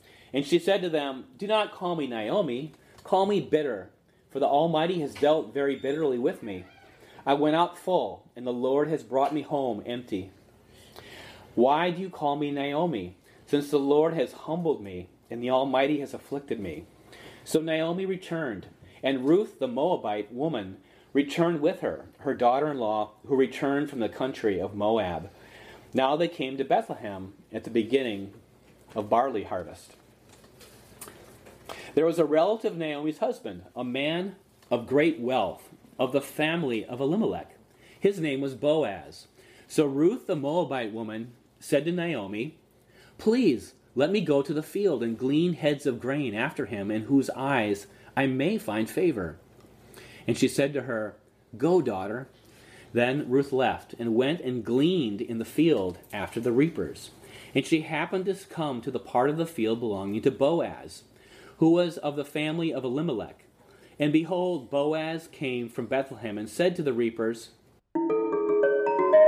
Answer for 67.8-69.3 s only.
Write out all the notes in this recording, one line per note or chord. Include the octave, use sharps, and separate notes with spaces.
E4
A4
G#4
G#4
C#5
A#5
F#4
D#5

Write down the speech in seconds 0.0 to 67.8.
And she said to them, Do not call me Naomi, call me bitter for the Almighty has dealt very bitterly with me. I went out full, and the Lord has brought me home empty. Why do you call me Naomi, since the Lord has humbled me, and the Almighty has afflicted me? So Naomi returned, and Ruth the Moabite woman returned with her, her daughter in law, who returned from the country of Moab. Now they came to Bethlehem at the beginning of barley harvest. There was a relative of Naomi's husband, a man of great wealth, of the family of Elimelech. His name was Boaz. So Ruth the Moabite woman said to Naomi, Please let me go to the field and glean heads of grain after him, in whose eyes I may find favor. And she said to her, Go, daughter. Then Ruth left and went and gleaned in the field after the reapers. And she happened to come to the part of the field belonging to Boaz who was of the family of Elimelech. And behold, Boaz came from Bethlehem and said to the reapers,